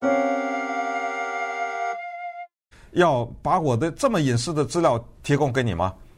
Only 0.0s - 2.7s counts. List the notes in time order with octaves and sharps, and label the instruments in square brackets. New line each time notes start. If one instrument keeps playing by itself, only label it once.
[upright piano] C4 C#4 [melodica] G4 A#4 F#5 [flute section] F5